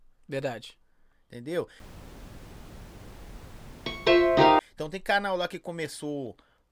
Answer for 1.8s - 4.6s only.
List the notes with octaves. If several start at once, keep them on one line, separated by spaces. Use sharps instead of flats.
C#6
F4 C5 E5 C#6
D#4 G4 A#4 F5